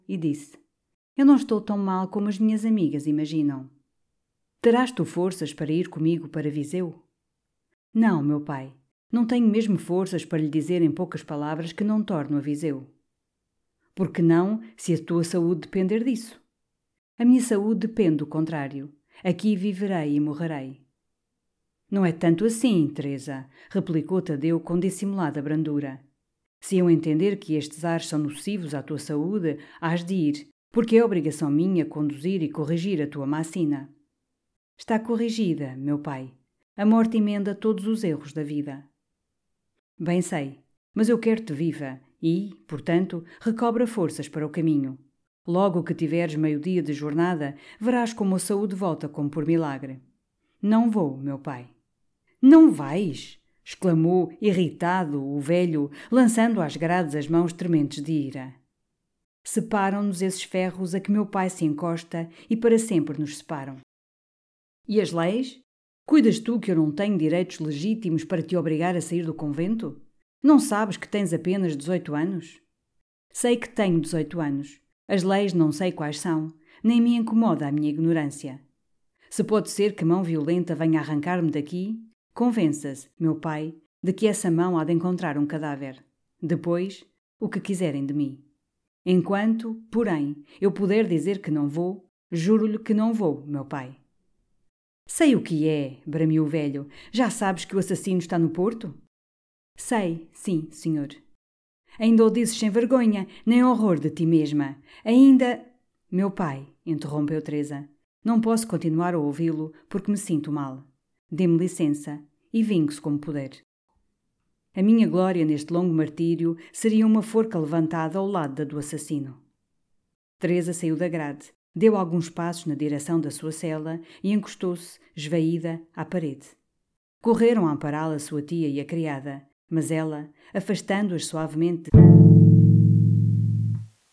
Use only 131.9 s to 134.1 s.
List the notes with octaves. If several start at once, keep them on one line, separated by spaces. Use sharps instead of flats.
A2 D#3 F3